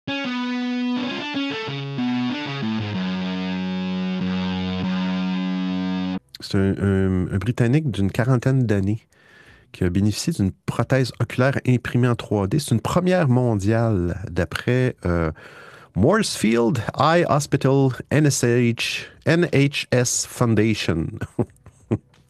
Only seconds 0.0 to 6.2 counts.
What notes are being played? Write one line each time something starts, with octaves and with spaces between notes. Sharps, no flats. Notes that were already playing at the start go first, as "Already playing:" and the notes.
C#4
B3
D4
C#4
F4
D4
C#4
A3
C#3
B2
D3
C#3
A2
G#2
F#2
F#2
F#2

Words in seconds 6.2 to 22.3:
c'est un Britannique d'une quarantaine d'années qui a bénéficié d'une prothèse oculaire imprimée en 3D. C'est une première mondiale d'après euh, Eye Hospital NHS Foundation.